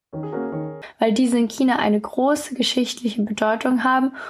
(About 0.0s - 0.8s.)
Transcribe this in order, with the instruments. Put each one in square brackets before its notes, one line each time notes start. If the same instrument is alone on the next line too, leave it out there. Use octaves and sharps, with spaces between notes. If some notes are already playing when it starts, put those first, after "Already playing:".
[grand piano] D#3 [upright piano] C#4
[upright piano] G#4
[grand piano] A#3 C#4 F#4 [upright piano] A#4
[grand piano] D#3 [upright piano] C#5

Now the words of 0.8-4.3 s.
weil diese in China eine große geschichtliche Bedeutung haben